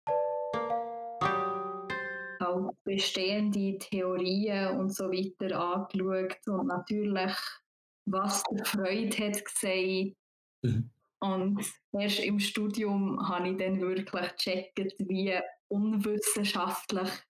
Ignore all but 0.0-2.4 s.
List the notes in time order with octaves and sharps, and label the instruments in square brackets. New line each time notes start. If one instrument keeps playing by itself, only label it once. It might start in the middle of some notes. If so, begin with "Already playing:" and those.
[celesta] B4 D5 A5
[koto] A#3
[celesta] F5
[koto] F#3 G3 G4 [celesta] D#6
[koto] C5 [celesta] G6 A6